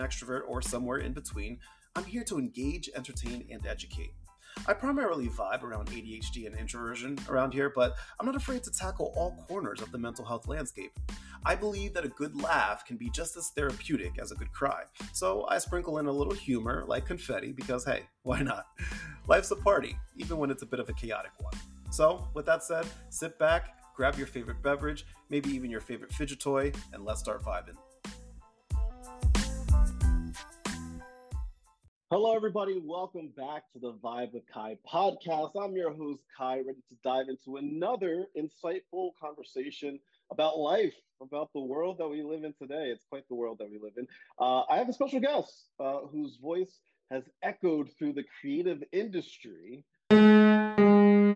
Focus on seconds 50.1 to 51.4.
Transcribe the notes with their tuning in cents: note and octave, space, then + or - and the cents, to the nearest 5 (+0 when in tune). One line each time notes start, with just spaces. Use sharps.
G#3 +40
G#3 -30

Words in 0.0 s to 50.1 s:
extrovert, or somewhere in between, I'm here to engage, entertain, and educate. I primarily vibe around ADHD and introversion around here, but I'm not afraid to tackle all corners of the mental health landscape. I believe that a good laugh can be just as therapeutic as a good cry, so I sprinkle in a little humor like confetti because hey, why not? Life's a party, even when it's a bit of a chaotic one. So, with that said, sit back, grab your favorite beverage, maybe even your favorite fidget toy, and let's start vibing. Hello, everybody. Welcome back to the Vibe with Ky podcast. I'm your host, Ky, ready to dive into another insightful conversation about life, about the world that we live in today. It's quite the world that we live in. Uh, I have a special guest uh, whose voice has echoed through the creative industry,